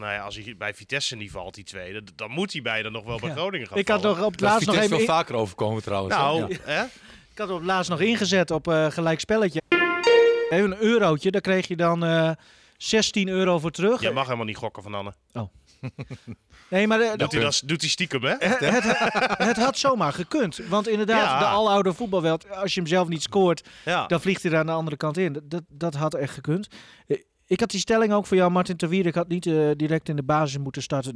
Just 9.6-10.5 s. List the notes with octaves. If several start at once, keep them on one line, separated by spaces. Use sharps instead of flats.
F4
A#4 A#5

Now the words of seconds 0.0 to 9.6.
Nou ja, als hij bij Vitesse niet valt, die tweede... dan moet hij bijna nog wel bij Groningen gaan Ik had nog op het laatst nog even... veel vaker overkomen trouwens. Nou, ja. hè? Ik had op het laatst nog ingezet op uh, gelijk spelletje.